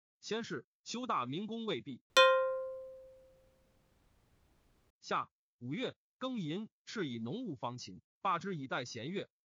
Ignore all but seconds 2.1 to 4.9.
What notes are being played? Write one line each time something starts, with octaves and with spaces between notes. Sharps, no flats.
C5 C6 F6 A#6 D#7